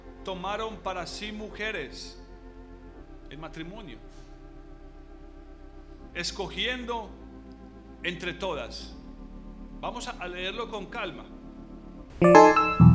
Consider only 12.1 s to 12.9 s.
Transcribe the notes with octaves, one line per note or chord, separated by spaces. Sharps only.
F3 D5
D#4 A4 G#5 A5 C6
E6
B1 E2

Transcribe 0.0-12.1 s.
tomaron para sí mujeres, el matrimonio, escogiendo entre todas. Vamos a leerlo con calma.